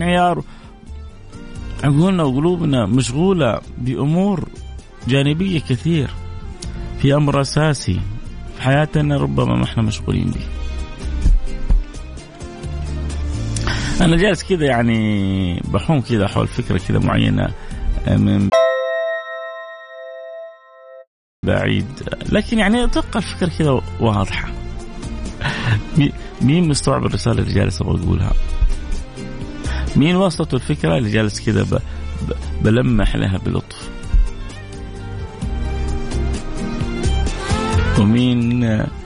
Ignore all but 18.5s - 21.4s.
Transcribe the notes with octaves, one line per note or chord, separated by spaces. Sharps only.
C5 E5 A#6